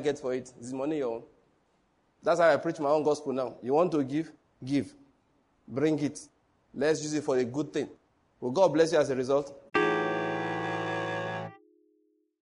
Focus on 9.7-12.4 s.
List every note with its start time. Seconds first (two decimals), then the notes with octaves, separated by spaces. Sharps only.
9.75 A2 E3 F#3 D#4 F4 G4 G#4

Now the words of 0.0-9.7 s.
get for it? Is money your own? That's how I preach my own gospel now. You want to give? Give. Bring it. Let's use it for a good thing. Will God bless you as a result?